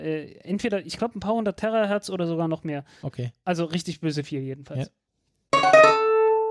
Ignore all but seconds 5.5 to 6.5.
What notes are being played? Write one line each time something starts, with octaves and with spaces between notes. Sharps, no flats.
C#5
F#5
D#5
A4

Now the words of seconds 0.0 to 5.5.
Äh, entweder, ich glaube, ein paar hundert Terahertz oder sogar noch mehr. Okay, Also richtig böse viel jedenfalls.